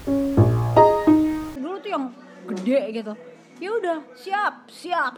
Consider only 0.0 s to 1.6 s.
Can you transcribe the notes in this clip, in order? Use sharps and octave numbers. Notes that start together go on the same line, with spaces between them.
C#4
A#1
G#4 D#5 A#5
D#4